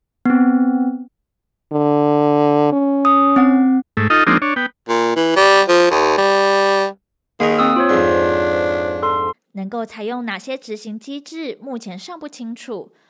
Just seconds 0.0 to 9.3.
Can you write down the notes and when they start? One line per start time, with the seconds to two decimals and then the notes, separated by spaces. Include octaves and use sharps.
0.25 B3 C4
1.73 D3
2.73 C#4
3.05 D#6
3.36 C4 F#5
3.97 G#2 A3
4.10 D#4 F4 A4 D#5
4.27 F3 G#3 A#3 C4 D4 D#4
4.42 D4 C#5
4.56 B3 G5
4.89 A#2
5.16 E3
5.36 G3
5.69 F3
5.91 D#2
6.18 G3
7.40 D#3 A#3 G#4 A#4
7.58 C4 D#6 E6
7.76 F4 C5 C#5
7.90 F2 G#2 D4
9.03 A4 C6